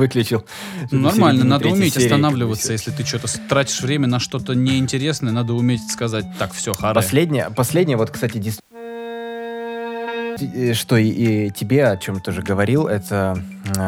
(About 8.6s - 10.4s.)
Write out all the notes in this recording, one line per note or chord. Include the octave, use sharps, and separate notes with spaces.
A#3
A#3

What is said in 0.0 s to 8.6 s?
выключил. Ну, нормально, надо уметь серии, останавливаться, если ты что-то тратишь время на что-то неинтересное, надо уметь сказать, так, все, харе. Последнее, последнее, вот, кстати,